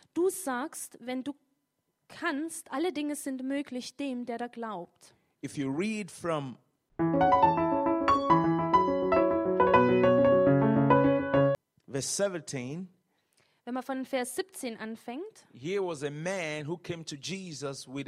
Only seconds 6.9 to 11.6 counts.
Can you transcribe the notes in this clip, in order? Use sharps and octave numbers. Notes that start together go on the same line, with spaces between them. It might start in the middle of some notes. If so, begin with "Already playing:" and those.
E3
C#4
F#5
C#4 B5
E3 A5
E4
C#4
E4
C#4
C#6
C#4
E3 B5
E3
E4
F#3 B5
C#4
F#3
E5
E4 C#5
E4
F#3
F#3 B4
C#5
B2 B4
F#3
B2 C#5
C#4
C#5
F#3
C#3
A3
C#3
C#4 B4
C#4
C#4
C#3 C#5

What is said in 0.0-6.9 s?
du sagst, wenn du kannst, alle Dinge sind möglich dem, der da glaubt. If you read from